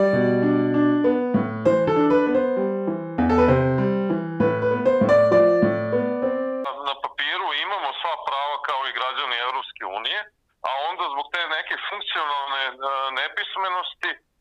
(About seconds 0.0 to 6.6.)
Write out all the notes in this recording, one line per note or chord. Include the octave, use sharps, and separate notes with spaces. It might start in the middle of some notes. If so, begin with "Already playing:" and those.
Already playing: G3 D5
B2
D4
D4
B3
A2
E3 C5
A4
D4
B4
B3
C5
G3
E3
E2
A4
B4
C3 C5
G3
E3
A2 B4
B4
B3
C5
A2
D5
F3 D5
A2
B3
C4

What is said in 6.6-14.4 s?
na papiru imamo sva prava kao i građani Evropske unije, a onda zbog te neke funkcionalne e, nepismenosti